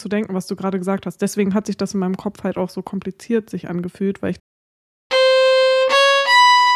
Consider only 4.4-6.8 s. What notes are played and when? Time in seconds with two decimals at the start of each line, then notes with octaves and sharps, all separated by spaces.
5.11 C5
5.90 C#5
6.27 B5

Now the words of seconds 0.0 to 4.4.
zu denken, was du gerade gesagt hast. Deswegen hat sich das in meinem Kopf halt auch so kompliziert sich angefühlt, weil ich